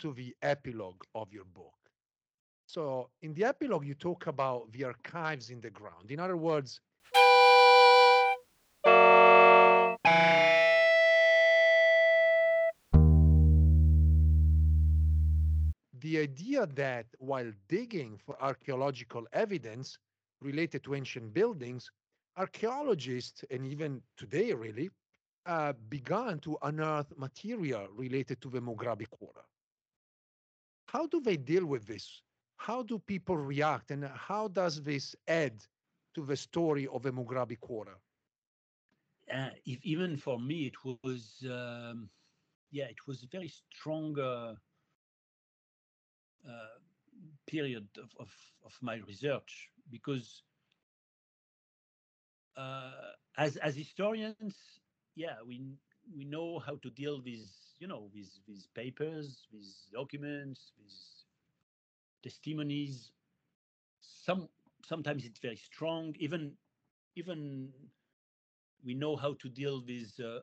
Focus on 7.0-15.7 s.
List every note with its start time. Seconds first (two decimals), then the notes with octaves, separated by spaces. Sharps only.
7.15 B4 G5
8.85 F#3 A#3 D5 E5
10.06 E5 G#5
12.94 D#2 D#3